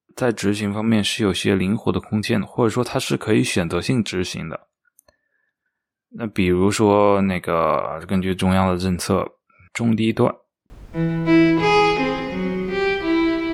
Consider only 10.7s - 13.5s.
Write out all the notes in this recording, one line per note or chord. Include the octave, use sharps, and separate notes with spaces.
E3
E4
G#4
C4
F#3
G4
E4